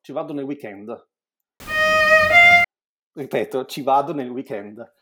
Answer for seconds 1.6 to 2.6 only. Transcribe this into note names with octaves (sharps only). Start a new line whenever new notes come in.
D#5
F5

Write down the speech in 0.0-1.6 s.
Ci vado nel weekend.